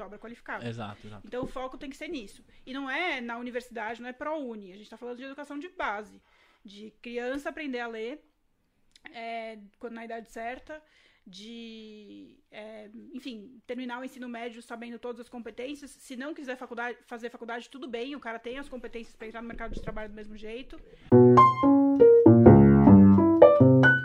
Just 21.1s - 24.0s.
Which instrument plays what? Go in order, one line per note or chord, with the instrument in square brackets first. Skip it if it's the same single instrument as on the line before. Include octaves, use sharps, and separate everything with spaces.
[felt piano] B2
C6
C#4
A#4
A#2
C#2
G2
E4
D5
C3
F#6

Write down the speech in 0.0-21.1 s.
obra qualificada. Exato, exato. Então o foco tem que ser nisso. E não é na universidade, não é pró-uni. A gente está falando de educação de base. De criança aprender a ler é, quando na idade certa, de, é, enfim, terminar o ensino médio sabendo todas as competências. Se não quiser faculdade, fazer faculdade, tudo bem, o cara tem as competências para entrar no mercado de trabalho do mesmo jeito.